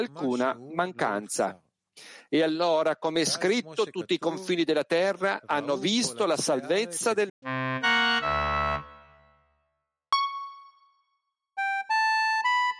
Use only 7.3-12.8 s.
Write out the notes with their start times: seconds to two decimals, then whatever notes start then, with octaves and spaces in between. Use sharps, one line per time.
7.44 C3
7.83 A#3 F#5 A#5 C#6 F#6
8.21 D2 E5
10.12 C#6
11.58 G5
11.90 A5
12.44 B5